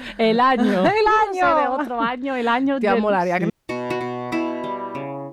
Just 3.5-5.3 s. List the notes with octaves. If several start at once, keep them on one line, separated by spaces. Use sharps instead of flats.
B2 F#4
F#4
B2
B2 E4
G3
C#3